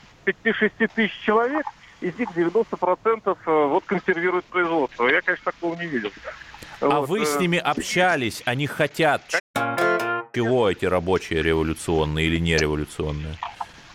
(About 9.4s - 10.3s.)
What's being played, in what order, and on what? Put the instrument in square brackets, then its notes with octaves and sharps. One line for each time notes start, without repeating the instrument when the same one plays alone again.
[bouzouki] A#2 [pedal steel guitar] C#4
[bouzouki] F3 A3 [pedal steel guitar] F4
[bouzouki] A#2 [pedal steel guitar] F4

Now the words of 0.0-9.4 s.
5-6 тысяч человек, из них 90% э, вот консервируют производство. Я, конечно, такого не видел. А вот, вы с э, ними общались? Они хотят конечно.